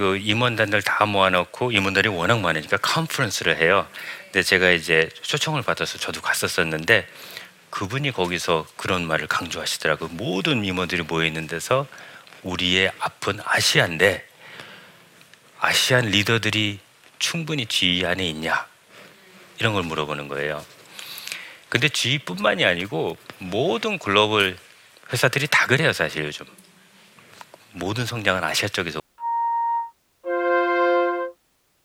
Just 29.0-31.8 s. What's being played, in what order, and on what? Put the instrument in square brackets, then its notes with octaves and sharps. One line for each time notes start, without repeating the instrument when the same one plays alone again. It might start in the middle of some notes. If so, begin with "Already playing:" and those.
[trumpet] A#5
[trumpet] F4 [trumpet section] C5